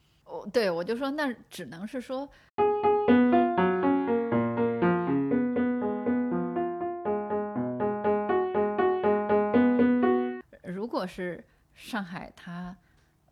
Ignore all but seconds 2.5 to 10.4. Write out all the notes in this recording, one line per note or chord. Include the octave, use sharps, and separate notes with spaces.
G#4
G#4
B3
F4
F#3
C#4
A#3
A#2
A#3
F3
C#3
B3
B3
G#3
B3
F3
F4
F4
G#3
G#3
B2
G#3
G#3
F#4
G#3
F#4
G#3
G#3
B3
B3
F#4